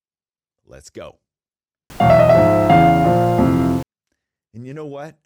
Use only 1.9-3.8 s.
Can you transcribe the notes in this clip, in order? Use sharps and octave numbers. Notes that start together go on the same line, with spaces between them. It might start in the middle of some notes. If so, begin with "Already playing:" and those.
E2 B2 F#3 F5
E5
D#5
E5
G#2 F3
E2 C#3 E3 F5
A#2 F3
F2 C3 E3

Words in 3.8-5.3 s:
And you know what?